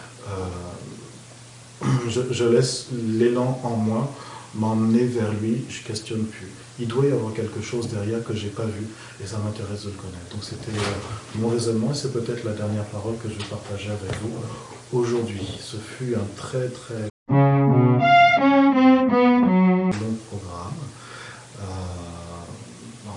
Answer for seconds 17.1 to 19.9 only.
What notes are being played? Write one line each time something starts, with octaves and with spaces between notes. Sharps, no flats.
C#3
B2
F5
C#4
C4
B3
F#3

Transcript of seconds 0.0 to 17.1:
Euh, je, laisse l'élan en moi m'emmener vers lui, je questionne plus. Il doit y avoir quelque chose derrière que j'ai pas vu et ça m'intéresse de le connaître. Donc c'était euh, mon raisonnement et c'est peut-être la dernière parole que je vais partager avec vous aujourd'hui. Ce fut un très très